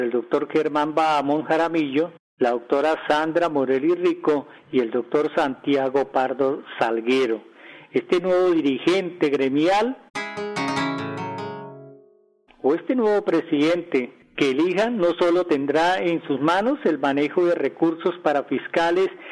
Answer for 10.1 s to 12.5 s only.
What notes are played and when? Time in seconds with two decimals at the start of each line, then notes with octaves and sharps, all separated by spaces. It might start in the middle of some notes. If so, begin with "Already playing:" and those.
10.15 G#3 E4 G#4
10.37 G#3
10.56 C#3 D#4 F#4
10.68 D#4
10.76 E3 C#4 E4
10.98 A2
11.17 F#3
11.38 G#3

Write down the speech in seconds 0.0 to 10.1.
el doctor Germán Bahamón Jaramillo, la doctora Sandra Morelli Rico y el doctor Santiago Pardo Salguero. Este nuevo dirigente gremial